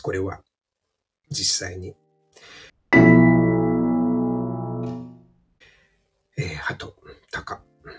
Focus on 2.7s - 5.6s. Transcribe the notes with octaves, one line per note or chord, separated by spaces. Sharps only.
B1 F3 E4 B6